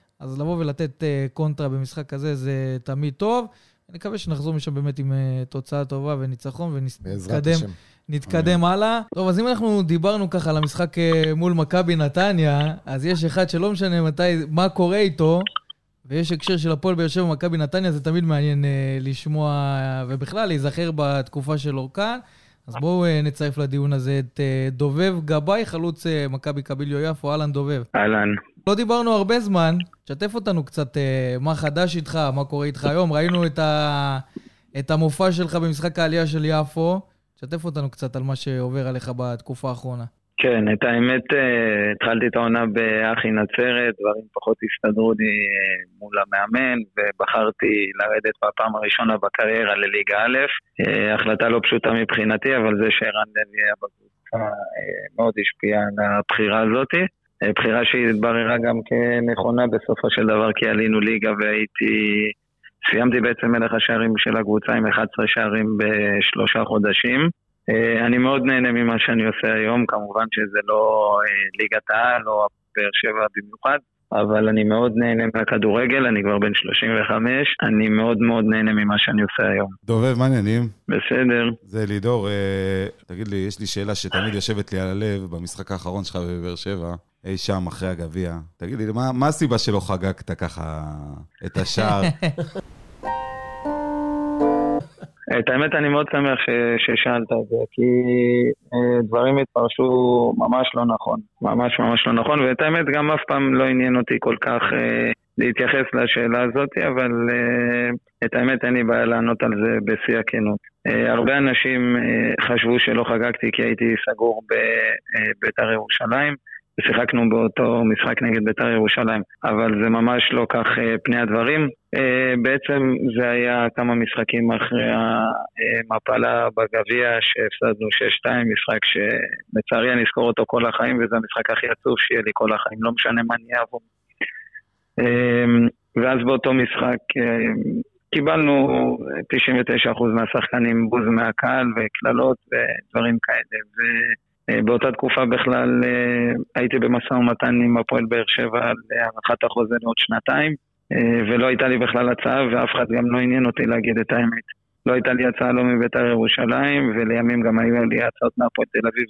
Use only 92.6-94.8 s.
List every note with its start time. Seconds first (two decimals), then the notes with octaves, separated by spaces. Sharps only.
93.03 C5 G5 A#5
93.65 D4 C6
94.40 D3 B3 F5 D6